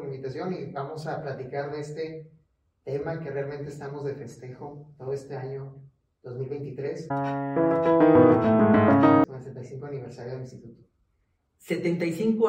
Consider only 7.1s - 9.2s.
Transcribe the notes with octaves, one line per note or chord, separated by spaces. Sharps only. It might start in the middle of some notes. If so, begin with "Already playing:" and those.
Already playing: C#3 C#4
E3 E4
E3 E4
E3 E4
D#3 D#4
B2 B3
A2 A3
A2 A3
G#2 G#3
G#2 G#3
C#3 C#4
D#3 D#4